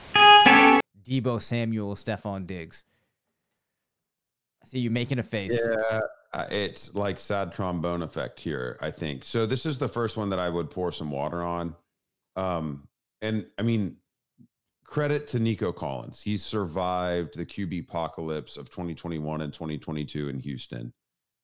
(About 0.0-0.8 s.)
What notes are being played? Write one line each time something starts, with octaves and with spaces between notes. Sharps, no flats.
G#4
B3 C#4 G4 A4 C#5